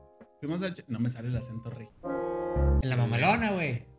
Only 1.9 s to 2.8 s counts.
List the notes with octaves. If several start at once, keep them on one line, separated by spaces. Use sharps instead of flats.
D#2 F3 C#4
C#2